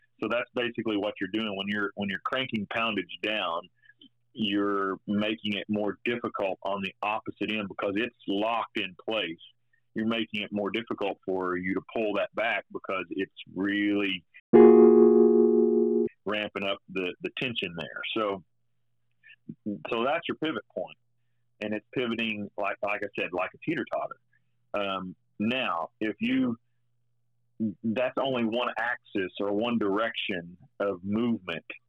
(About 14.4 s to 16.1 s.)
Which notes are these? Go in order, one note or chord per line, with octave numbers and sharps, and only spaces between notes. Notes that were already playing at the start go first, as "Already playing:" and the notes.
A#3 F4 F#4 G#4